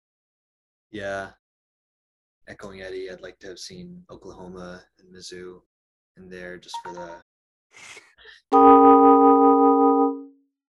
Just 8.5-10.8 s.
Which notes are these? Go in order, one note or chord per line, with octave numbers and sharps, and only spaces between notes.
C#4 G#4 A#4 G5 B5 D#6